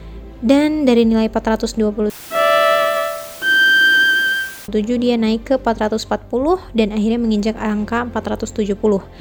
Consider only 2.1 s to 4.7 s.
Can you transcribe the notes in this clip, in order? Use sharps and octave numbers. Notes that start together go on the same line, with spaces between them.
D5 E5
G6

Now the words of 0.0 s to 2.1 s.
dan dari nilai 427